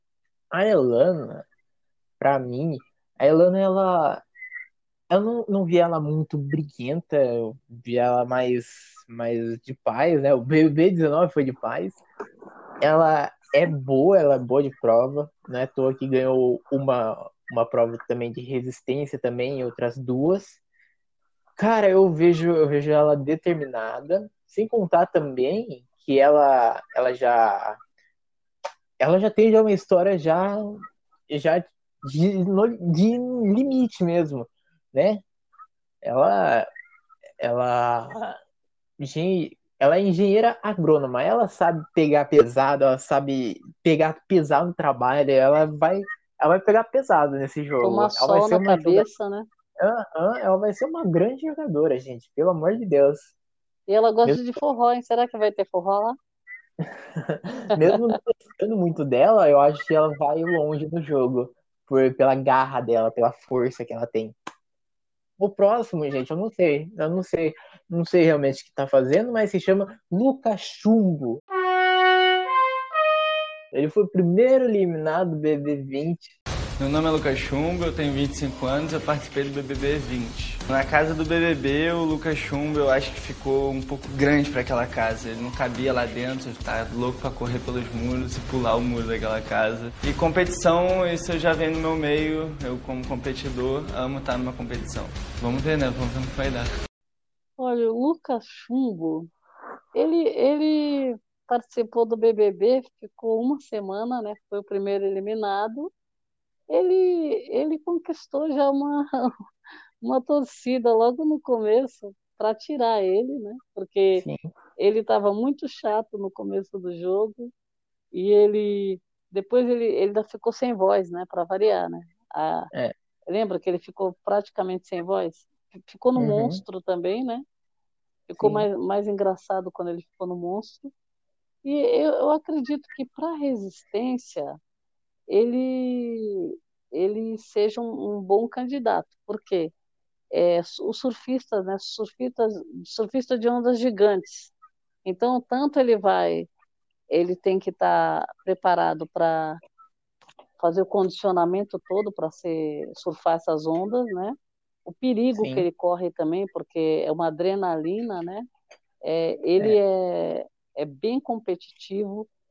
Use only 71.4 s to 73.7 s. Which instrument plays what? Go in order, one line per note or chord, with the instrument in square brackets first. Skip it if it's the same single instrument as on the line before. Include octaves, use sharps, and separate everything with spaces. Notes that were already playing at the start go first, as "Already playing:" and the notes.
[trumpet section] F#4
C5
D#5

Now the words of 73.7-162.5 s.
Ele foi o primeiro eliminado do BBB 20. Meu nome é Lucas Chumbo, eu tenho 25 anos, eu participei do BBB 20. Na casa do BBB, o Lucas Chumbo eu acho que ficou um pouco grande para aquela casa. Ele não cabia lá dentro, tá louco para correr pelos muros e pular o muro daquela casa. E competição, isso eu já venho no meu meio. Eu, como competidor, amo estar numa competição. Vamos ver, né? Vamos ver o que vai dar. Olha, o Lucas Chumbo, ele, ele participou do BBB, ficou uma semana, né? Foi o primeiro eliminado. Ele, ele conquistou já uma, uma torcida logo no começo para tirar ele, né? Porque Sim. ele estava muito chato no começo do jogo e ele depois ele, ele ainda ficou sem voz, né? Para variar, né? A, é. Lembra que ele ficou praticamente sem voz? Ficou no uhum. monstro também, né? Ficou mais, mais engraçado quando ele ficou no monstro. E eu, eu acredito que para resistência ele ele seja um, um bom candidato, porque é, os surfistas, né, surfistas, surfista de ondas gigantes. Então, tanto ele vai, ele tem que estar tá preparado para fazer o condicionamento todo para ser surfar essas ondas, né? O perigo Sim. que ele corre também, porque é uma adrenalina, né? É, ele é. é. É, bem competitivo,